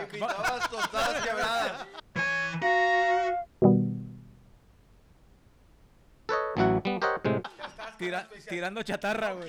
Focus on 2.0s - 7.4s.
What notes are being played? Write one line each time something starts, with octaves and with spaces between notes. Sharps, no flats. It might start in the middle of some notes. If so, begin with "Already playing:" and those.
E3 C#5 G#5
F#4 F5 A#5
B2 D#3 G3 B3
A4 B4 C#5 D#5
A1 E3 F#3 E4 F#4 F#5
G3 B3
G4 A#4 C5 C#5 D#5 F#5
A2 C3 G#3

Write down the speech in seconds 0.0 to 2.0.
invitabas tostadas quebradas.